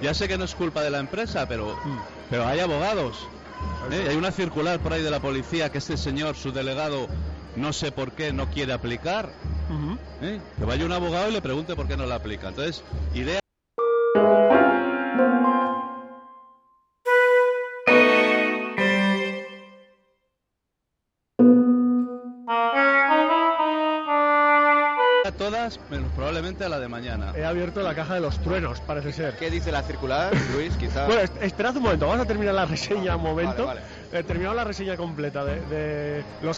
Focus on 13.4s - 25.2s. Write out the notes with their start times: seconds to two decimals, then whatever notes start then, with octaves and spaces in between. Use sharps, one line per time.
13.78 A#4 D6
14.15 G#3 B4 E5
14.50 C4 C#4 F4 A#5
15.14 A#3 B3 C5
15.44 C6
17.06 B4
17.87 A3 B3 D#4 F#4 D#5
18.78 G3 C5
21.39 B3
22.49 A#3
22.74 C#4
23.09 D#4
23.29 E4
23.59 D#4
24.08 D4
24.98 B4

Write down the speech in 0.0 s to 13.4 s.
Ya sé que no es culpa de la empresa, pero, Mm. pero hay abogados. ¿eh? Hay una circular por ahí de la policía que este señor, su delegado, no sé por qué no quiere aplicar. ¿Eh? Que vaya un abogado y le pregunte por qué no la aplica. Entonces, iré